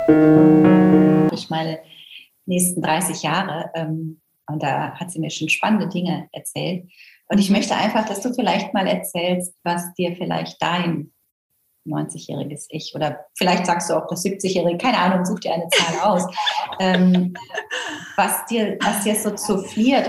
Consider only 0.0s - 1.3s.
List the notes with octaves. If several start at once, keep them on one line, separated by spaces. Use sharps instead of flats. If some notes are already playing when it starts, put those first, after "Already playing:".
Already playing: E5
D#3
F#3
F#3
D#3